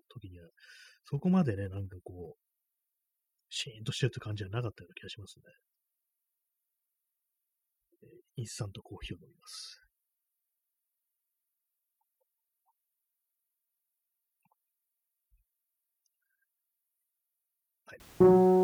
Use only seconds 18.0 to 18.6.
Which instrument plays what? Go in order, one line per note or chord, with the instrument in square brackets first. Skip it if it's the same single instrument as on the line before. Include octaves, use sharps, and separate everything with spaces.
[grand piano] F#3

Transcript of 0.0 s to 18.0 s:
時には、そこまでね、なんかこう、シーンとしてるって感じはなかったような気がしますね。インスタントコーヒーを飲みます。はい。